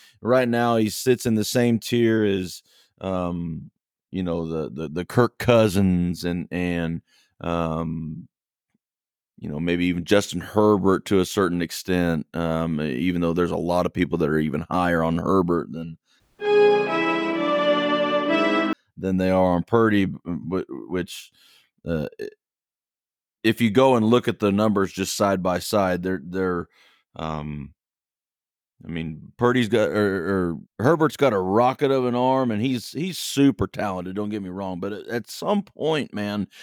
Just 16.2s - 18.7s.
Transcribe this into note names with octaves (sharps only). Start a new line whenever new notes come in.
D3 F3 G#3 C4 G#4 G#5
E4 E5
D3 F#3 A#3 D4 D5
D#3 G#3 C4 E4 E5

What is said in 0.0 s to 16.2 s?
right now he sits in the same tier as um, you know the the the Kirk Cousins and and um, you know maybe even Justin Herbert to a certain extent. Um, even though there's a lot of people that are even higher on Herbert than